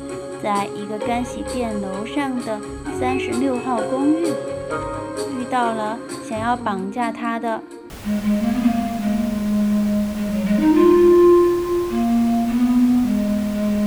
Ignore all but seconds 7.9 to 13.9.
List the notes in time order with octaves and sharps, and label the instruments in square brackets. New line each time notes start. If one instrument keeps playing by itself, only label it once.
[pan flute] G#3
G#3
A#3
B3
A#3
G#3
G#3
F#3
G#3
D#4
F4
A#3
B3
G#3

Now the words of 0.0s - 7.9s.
在一个干洗店楼上的三十六号公寓，遇到了想要绑架他的